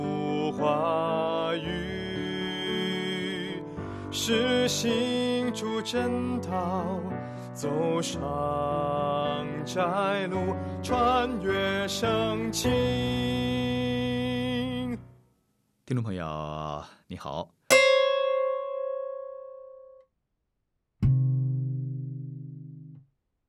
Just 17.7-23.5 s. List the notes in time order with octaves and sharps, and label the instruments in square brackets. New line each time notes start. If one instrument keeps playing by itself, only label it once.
[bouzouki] C5 C#5
[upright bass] C3 D#3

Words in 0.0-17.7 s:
话语，是行主正道。走上窄路，穿越圣经。听众朋友，你好，